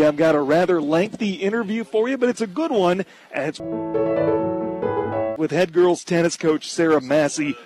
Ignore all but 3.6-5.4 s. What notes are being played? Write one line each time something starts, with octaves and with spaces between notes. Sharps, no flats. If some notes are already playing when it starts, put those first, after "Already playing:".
Already playing: E3 C#5 E5
A3
E3 A4 C#5
C#5 E5
E3 B4 D5
A4 C#5
F#3
A3
A2 G#4 B4
G#4 B4
A2
C#5 E5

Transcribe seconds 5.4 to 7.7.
with head girls tennis coach Sarah Massey.